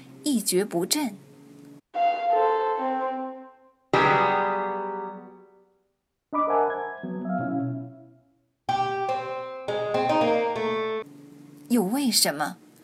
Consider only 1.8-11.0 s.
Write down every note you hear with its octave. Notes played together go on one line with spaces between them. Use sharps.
F5
A4 C5
C4
F#3 G3 B3 G4 G#4
D4 D#5 B5 D6
A#4 C5 E5 F#5 G#5 A5
G#6
F#3 B3
E5 F5
B2 C#4 E4
G4
C4
G#3
C4
D#4
A#3
A3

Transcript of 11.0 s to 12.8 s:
又为什么